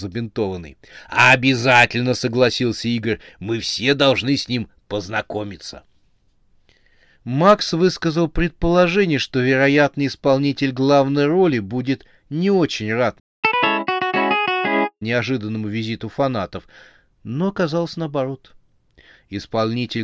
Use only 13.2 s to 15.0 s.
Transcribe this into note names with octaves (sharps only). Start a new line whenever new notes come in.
A4
B4
G#3 C#4 E4 A4 C#5
F#4
F#4
G#3 C#4 E4 F#4
G#4
F#4
G#3 C#4 E4 G#4